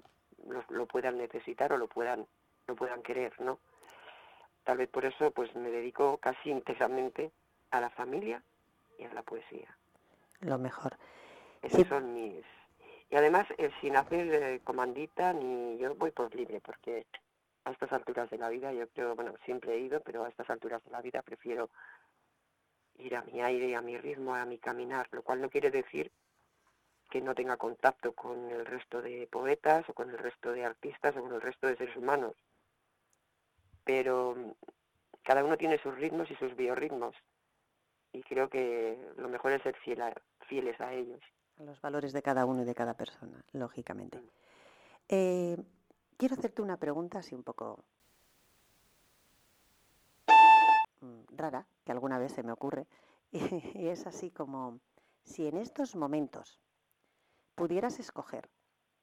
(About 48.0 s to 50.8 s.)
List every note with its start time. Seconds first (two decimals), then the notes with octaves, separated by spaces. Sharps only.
50.28 A5